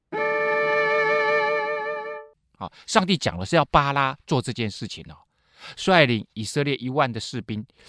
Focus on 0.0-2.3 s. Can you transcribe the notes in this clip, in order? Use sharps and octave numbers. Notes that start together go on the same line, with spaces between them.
A4 D5